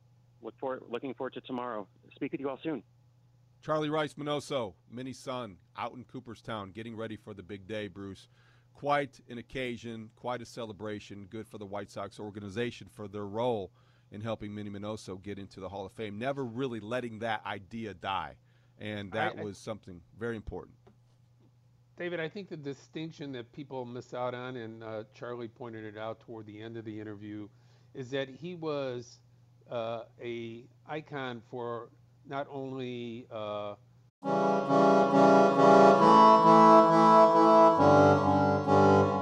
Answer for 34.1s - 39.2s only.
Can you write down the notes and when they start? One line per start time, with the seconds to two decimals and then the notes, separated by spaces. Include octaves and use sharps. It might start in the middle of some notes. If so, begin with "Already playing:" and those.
34.24 C#3 E3 G3 C#4
34.67 C#3 E3 G3 C#4
35.12 C#3 E3 G3 C#4
35.56 C#3 E3 G3 C#4
36.00 E3 A3 E4
36.44 E3 A3 E4
36.88 E3 A3 E4
37.33 E3 A3 E4
37.77 G2 D3 G3 C#4
38.21 G2 D3 G3 C#4
38.66 G2 D3 G3 C#4